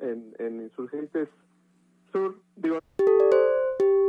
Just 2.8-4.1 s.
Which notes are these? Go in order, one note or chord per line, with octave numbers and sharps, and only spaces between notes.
G4
A4
D5
C5
G4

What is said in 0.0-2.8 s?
en, en Insurgentes Sur, digo